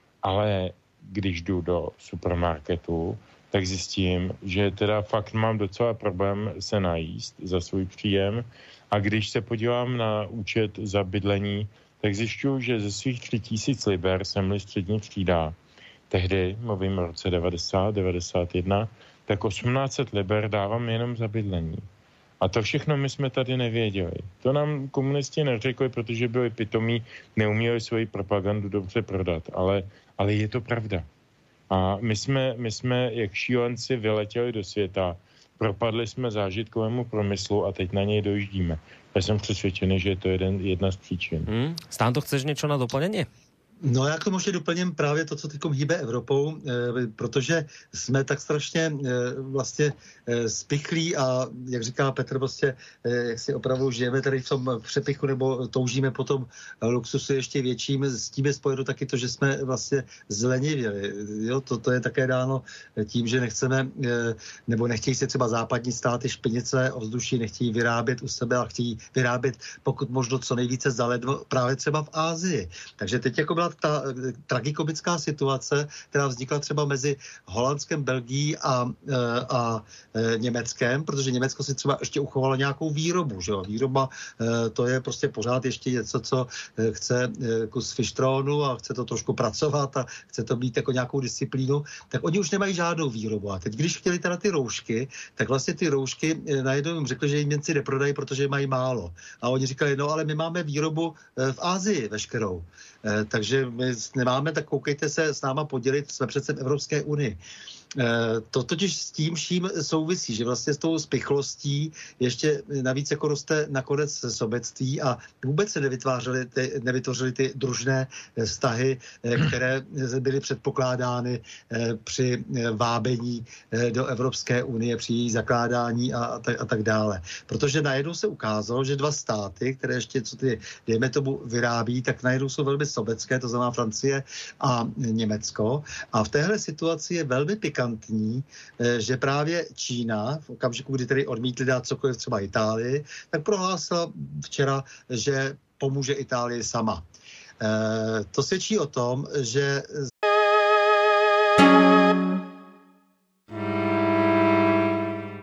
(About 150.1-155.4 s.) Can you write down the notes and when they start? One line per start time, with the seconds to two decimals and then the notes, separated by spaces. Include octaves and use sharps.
150.23 G#4 D#5
151.58 F#3 C#4 D4
153.52 G#2 G3 E4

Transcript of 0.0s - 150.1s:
ale když jdu do supermarketu, tak zjistím, že teda fakt mám docela problém se najíst za svůj příjem a když se podívám na účet za bydlení, tak zjišťuju, že ze svých 3000 liber jsem-li střední třída, tehdy, mluvím o roce 90, 91, tak 1800 liber dávám jenom za bydlení. A to všechno my jsme tady nevěděli. To nám komunisti neřekli, protože byli pitomí, neuměli svoji propagandu dobře prodat. Ale, ale je to pravda. A my jsme, my jsme jak šílenci vyletěli do světa, propadli jsme zážitkovému promyslu a teď na něj dojíždíme. Já jsem přesvědčený, že je to jeden, jedna z příčin. Hmm. Stán, to chceš něco na doplnění? No já tomu ještě doplním právě to, co teď hýbe Evropou, e, protože jsme tak strašně e, vlastně e, spichlí a jak říká Petr, prostě jak si opravdu žijeme tady v tom přepichu nebo toužíme po tom luxusu ještě větším, s tím je spojeno taky to, že jsme vlastně zlenivěli. Jo, to, to je také dáno tím, že nechceme, nebo nechtějí se třeba západní státy špinice ovzduší, nechtějí vyrábět u sebe a chtějí vyrábět pokud možno co nejvíce zaledvo právě třeba v Ázii. Takže teď jako byla ta tragikomická situace, která vznikla třeba mezi Holandskem, Belgií a, e, a, a e, Německem, protože Německo si třeba ještě uchovalo nějakou výrobu. Že jo? Výroba to je prostě pořád ještě něco, co chce kus fištrónu a chce to trošku pracovat a chce to být jako nějakou disciplínu, tak oni už nemají žádnou výrobu. A teď, když chtěli teda ty roušky, tak vlastně ty roušky najednou jim řekli, že jim Němci neprodají, protože mají málo. A oni říkali, no ale my máme výrobu v Ázii veškerou. Takže my nemáme, tak koukejte se s náma podělit, jsme přece v Evropské unii. Eh, to totiž s tím vším souvisí, že vlastně s tou spichlostí ještě navíc jako roste nakonec sobectví a vůbec se nevytvářely ty, nevytvořily ty družné eh, vztahy, eh, které byly předpokládány při vábení do Evropské unie, při její zakládání a, a, tak, a tak dále. Protože najednou se ukázalo, že dva státy, které ještě co ty, dejme tomu, vyrábí, tak najednou jsou velmi sobecké, to znamená Francie a Německo. A v téhle situaci je velmi pikantní pikantní, eh, že právě Čína, v okamžiku, kdy tedy odmítli dát cokoliv třeba Itálii, tak prohlásila včera, že pomůže Itálii sama. E, to svědčí o tom, že